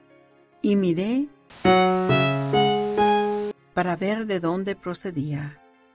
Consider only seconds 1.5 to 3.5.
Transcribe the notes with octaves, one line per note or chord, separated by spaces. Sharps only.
F#3 F#5
C#3 E5
G#3 F#5
G#3 G#5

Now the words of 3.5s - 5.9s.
para ver de dónde procedía,